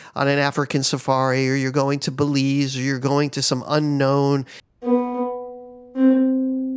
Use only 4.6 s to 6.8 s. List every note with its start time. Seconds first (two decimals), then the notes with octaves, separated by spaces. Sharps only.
4.83 B3
5.95 C4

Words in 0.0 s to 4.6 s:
on an African safari or you're going to Belize or you're going to some unknown